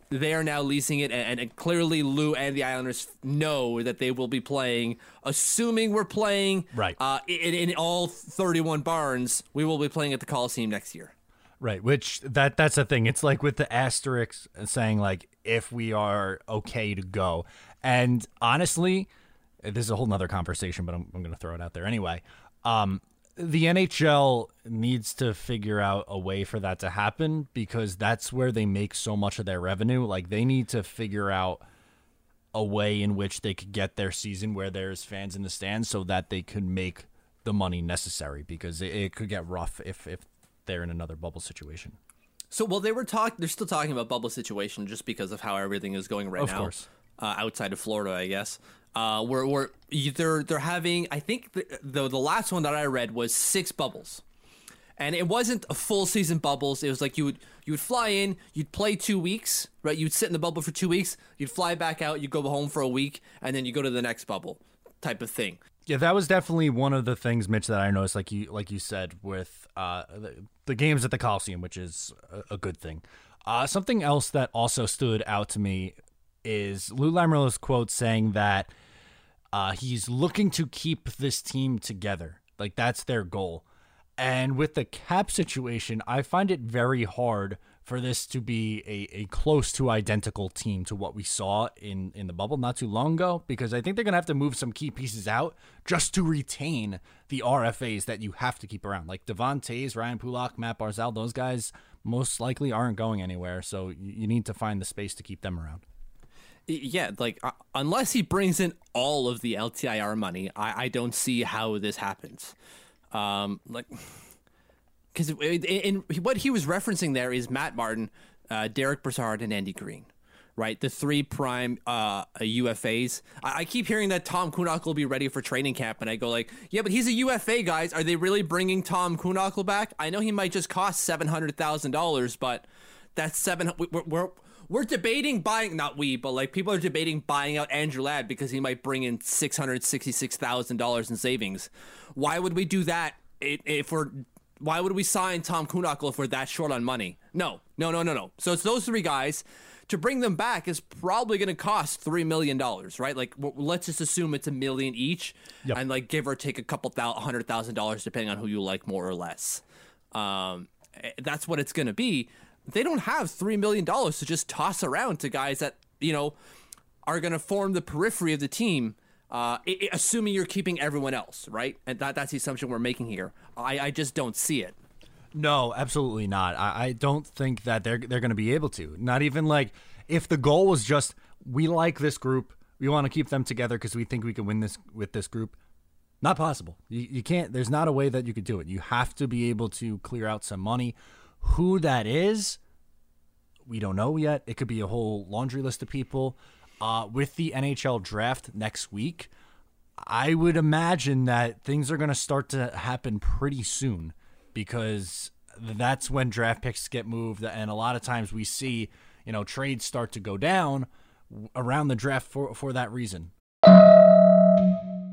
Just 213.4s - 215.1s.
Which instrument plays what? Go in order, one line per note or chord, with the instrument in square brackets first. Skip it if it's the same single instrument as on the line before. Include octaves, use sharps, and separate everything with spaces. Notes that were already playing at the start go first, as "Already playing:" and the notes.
[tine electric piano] F#3 D#5 E5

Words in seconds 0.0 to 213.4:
they are now leasing it, and, and, clearly Lou and the Islanders know that they will be playing. Assuming we're playing right uh, in, in all 31 barns, we will be playing at the Coliseum next year. Right, which that that's the thing. It's like with the asterisks saying like if we are okay to go. And honestly, this is a whole nother conversation, but I'm, I'm going to throw it out there anyway. Um, the NHL needs to figure out a way for that to happen because that's where they make so much of their revenue. Like they need to figure out a way in which they could get their season where there's fans in the stands so that they could make the money necessary because it, it could get rough if if they're in another bubble situation. So, well, they were talking. They're still talking about bubble situation just because of how everything is going right of now. Of course, uh, outside of Florida, I guess. Uh, where where they're they're having I think the, the the last one that I read was six bubbles, and it wasn't a full season bubbles. It was like you would you would fly in, you'd play two weeks, right? You'd sit in the bubble for two weeks, you'd fly back out, you'd go home for a week, and then you go to the next bubble, type of thing. Yeah, that was definitely one of the things, Mitch, that I noticed. Like you like you said with uh, the, the games at the Coliseum, which is a, a good thing. Uh, something else that also stood out to me is Lou Lamoriello's quote saying that uh, he's looking to keep this team together. Like that's their goal. And with the cap situation, I find it very hard for this to be a, a close to identical team to what we saw in, in the bubble not too long ago, because I think they're going to have to move some key pieces out just to retain the RFAs that you have to keep around. Like Devon Toews, Ryan Pulock, Matt Barzal, those guys most likely aren't going anywhere. So you need to find the space to keep them around. Yeah, like uh, unless he brings in all of the LTIR money, I, I don't see how this happens. Um, like, because in, what he was referencing there is Matt Martin, uh, Derek Brassard, and Andy Greene, right? The three prime uh, UFAs. I, I, keep hearing that Tom Kuhnhackl will be ready for training camp, and I go like, yeah, but he's a UFA, guys. Are they really bringing Tom Kuhnhackl back? I know he might just cost seven hundred thousand dollars, but that's seven. We're, we're we're debating buying not we, but like people are debating buying out Andrew Ladd because he might bring in six hundred sixty six thousand dollars in savings. Why would we do that if we're Why would we sign Tom Kuhnhackl if we're that short on money? No, no, no, no, no. So it's those three guys. To bring them back is probably going to cost three million dollars, right? Like, w- let's just assume it's a million each, Yep. and like give or take a couple thou- hundred thousand dollars, depending on who you like more or less. Um, eh, that's what it's going to be. They don't have three million dollars to just toss around to guys that you know are going to form the periphery of the team. Uh, i- i- assuming you're keeping everyone else, right? And that, that's the assumption we're making here. I, I just don't see it. No, absolutely not. I, I don't think that they're they're going to be able to. Not even like if the goal was just we like this group, we want to keep them together because we think we can win this with this group. Not possible. You, you can't. There's not a way that you could do it. You have to be able to clear out some money. Who that is, we don't know yet. It could be a whole laundry list of people. Uh, with the NHL draft next week, I would imagine that things are going to start to happen pretty soon because that's when draft picks get moved. And a lot of times we see, you know, trades start to go down around the draft for, for that reason.